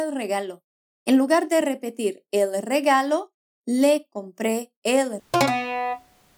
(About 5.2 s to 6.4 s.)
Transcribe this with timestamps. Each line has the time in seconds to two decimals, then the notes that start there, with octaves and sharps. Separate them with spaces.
5.34 F4
5.41 C#4
5.48 B3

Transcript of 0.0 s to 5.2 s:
al regalo. En lugar de repetir el regalo, le compré el